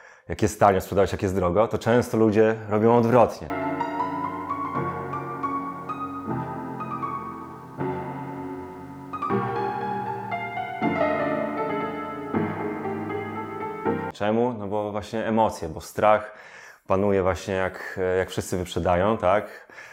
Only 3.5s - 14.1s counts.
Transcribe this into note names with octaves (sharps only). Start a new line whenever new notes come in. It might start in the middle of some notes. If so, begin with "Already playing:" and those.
Already playing: F#2 D3 F3 E5 F5
A5
A#5
B5
C6
C#6
C6
F#1 F#2 C#3 F3 C#6
D6
C#6
D6
D#6
F2 C3 E3 A3
D#6
D6
C#6
F#1 F2 C#3 F#3
D#6
D6
C2 A#2 G3 C#6
G5
G#5
G#5
A5
F5
F#5
F#2 D3 F3 A3 F5
E5
D#5
D5
A4
G#4
A4
G#1 G#2 E3 A3 G#4
G#4
G4
G#4
A4
A4
G2 E3 A3 C4 A#4